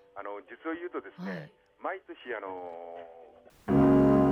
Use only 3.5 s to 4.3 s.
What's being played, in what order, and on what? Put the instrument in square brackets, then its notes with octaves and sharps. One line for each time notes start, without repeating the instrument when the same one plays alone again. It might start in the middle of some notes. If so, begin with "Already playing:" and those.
[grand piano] C#2 C#3 F#3 A#3 [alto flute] G#3